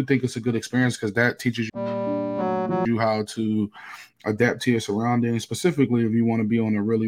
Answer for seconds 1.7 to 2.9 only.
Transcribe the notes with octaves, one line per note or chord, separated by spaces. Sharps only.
A#2 G3
D4
F#3 A3
F3 F#3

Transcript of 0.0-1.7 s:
think it's a good experience because that teaches